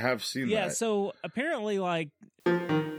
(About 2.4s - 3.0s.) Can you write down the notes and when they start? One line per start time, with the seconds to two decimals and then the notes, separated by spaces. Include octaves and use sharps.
2.46 F3
2.69 D#3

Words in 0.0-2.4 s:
have seen yeah, that. so apparently like